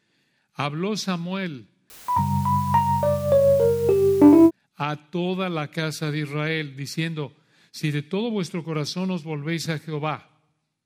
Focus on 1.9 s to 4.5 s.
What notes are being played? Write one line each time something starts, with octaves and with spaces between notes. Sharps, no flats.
B5
F#2 C#3 G3 A#5
B5
A#5
D5
C#5
A#4
G4
D4
E4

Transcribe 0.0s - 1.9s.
Habló Samuel